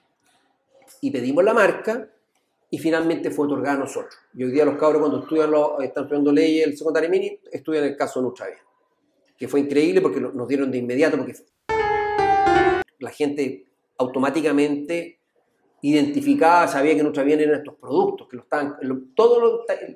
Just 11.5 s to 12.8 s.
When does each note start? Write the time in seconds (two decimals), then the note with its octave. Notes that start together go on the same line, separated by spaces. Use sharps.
11.69 A4
11.79 G#4
12.18 G4
12.46 F4
12.55 F#4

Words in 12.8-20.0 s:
la gente automáticamente identificaba, sabía que nuestra bien eran estos productos, que los estaban, todos